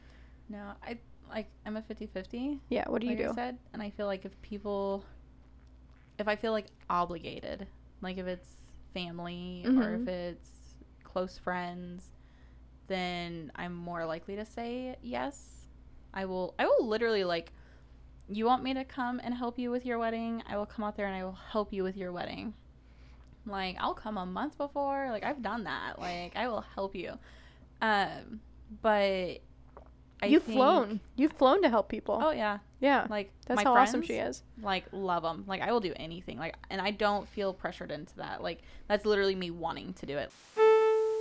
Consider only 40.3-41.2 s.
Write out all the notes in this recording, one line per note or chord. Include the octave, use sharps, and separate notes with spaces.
A4